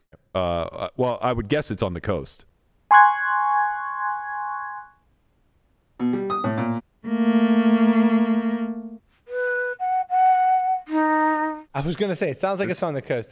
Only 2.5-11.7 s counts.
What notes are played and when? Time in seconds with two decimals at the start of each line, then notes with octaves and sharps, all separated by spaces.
2.91 G#5 C6 C#6 F#6 G#6
5.99 B2
6.13 G3
6.30 D#6
6.44 A2
6.58 A#2
7.07 A3 A#3
9.28 B4
9.79 F#5
10.10 F#5
10.88 D#4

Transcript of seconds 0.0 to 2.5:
Uh, Uh, well, I would guess it's on the coast.